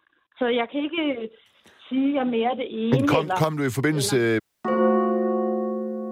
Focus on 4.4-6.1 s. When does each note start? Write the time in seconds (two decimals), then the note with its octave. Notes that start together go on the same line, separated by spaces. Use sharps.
4.65 A3 F4 F#4 C5